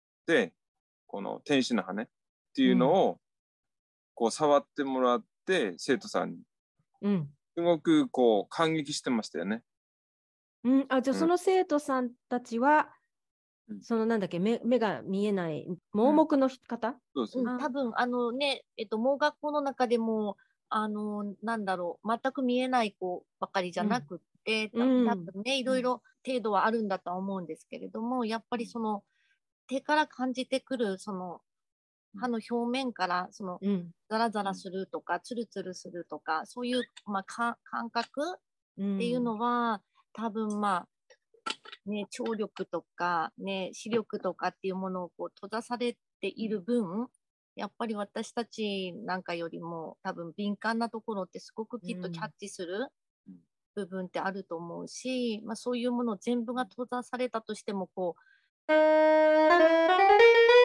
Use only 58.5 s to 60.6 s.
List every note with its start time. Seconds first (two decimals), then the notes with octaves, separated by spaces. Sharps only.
58.69 D#4
59.50 F4
59.59 E4
59.88 F#4
59.98 G4
60.09 G#4
60.19 A#4
60.34 A#4
60.49 B4